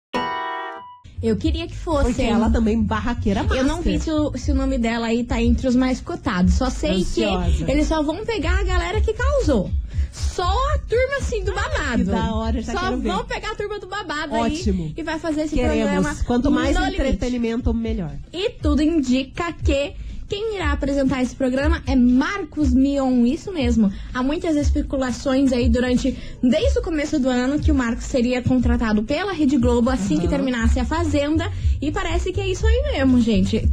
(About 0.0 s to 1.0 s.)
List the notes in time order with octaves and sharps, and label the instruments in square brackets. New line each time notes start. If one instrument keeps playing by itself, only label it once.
[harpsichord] E2 B3 A5 [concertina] E4 G4 A#4 [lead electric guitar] F#4 [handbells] B5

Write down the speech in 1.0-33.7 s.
Eu queria que fosse. Porque ela também barraqueira master. Eu não vi se o, se o nome dela aí tá entre os mais cotados. Só sei Ansiosa. que eles só vão pegar a galera que causou. Só a turma assim do babado. que da hora, já Só vão pegar a turma do babado Ótimo. aí e vai fazer esse Queremos. programa. Quanto mais no limite. entretenimento, melhor. E tudo indica que quem irá apresentar esse programa é Marcos Mion, isso mesmo. Há muitas especulações aí durante, desde o começo do ano, que o Marcos seria contratado pela Rede Globo assim que terminasse a Fazenda. E parece que é isso aí mesmo, gente.